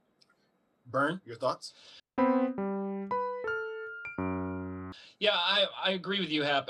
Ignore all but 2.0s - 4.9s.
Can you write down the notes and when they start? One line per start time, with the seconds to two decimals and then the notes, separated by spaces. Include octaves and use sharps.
2.18 B3 C4 C5 B5
2.58 G3
3.11 B4 B5
3.44 A4 F6
4.05 D7
4.18 F#2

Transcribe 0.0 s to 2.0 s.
Burn, your thoughts?